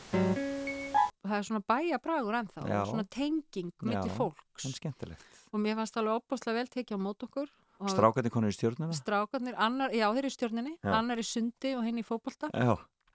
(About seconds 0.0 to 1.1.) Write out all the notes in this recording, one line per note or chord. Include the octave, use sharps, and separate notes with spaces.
G#2 F#3 G3
C#4
C#7
G#5 A5 B5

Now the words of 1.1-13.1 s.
það er svona bæjabragur ennþá Já. svona tenging Já, fólks. og mér fannst alveg opbáslega vel tekið á mót okkur og Strákandi konur í stjórnuna? strákarnir, annar, já þeir eru í stjórninni Já. annar í sundi og hinn í fótbolta Já.